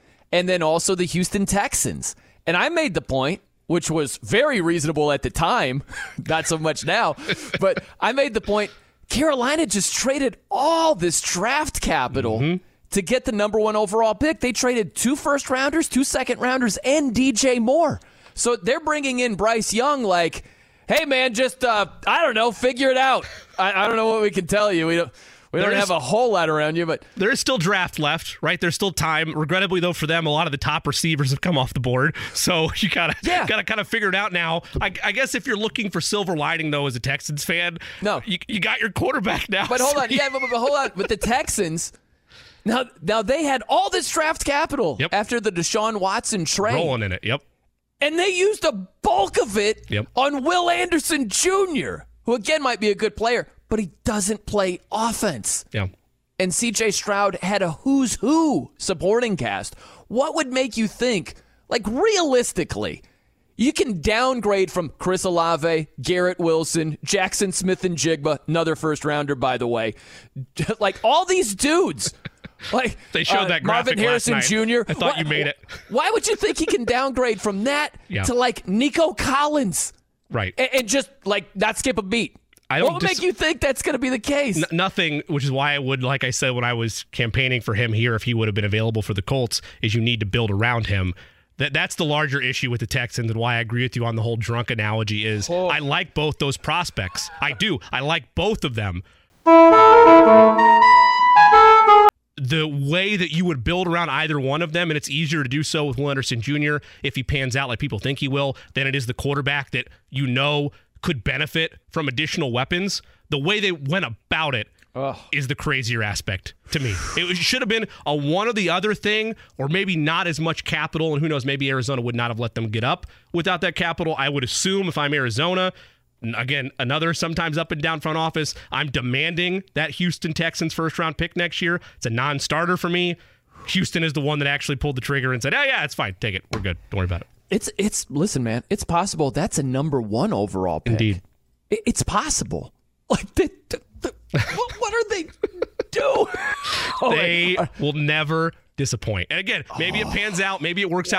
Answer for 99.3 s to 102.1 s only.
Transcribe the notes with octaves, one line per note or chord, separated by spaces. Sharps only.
E4
A4
A#4
E4
A3
A#5
B5
G#5
A4
G#4